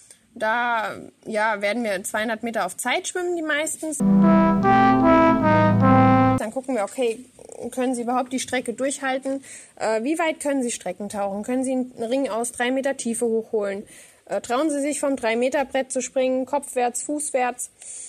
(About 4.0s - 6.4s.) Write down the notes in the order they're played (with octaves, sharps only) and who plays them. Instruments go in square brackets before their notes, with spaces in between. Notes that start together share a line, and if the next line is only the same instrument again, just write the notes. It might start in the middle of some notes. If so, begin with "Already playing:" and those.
Already playing: [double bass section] E3 G3 B3
[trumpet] E4
[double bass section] B2 A3 C4 [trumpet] G4
[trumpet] E4
[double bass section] A2 E3 G3 B3 [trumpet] D#4
[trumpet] C4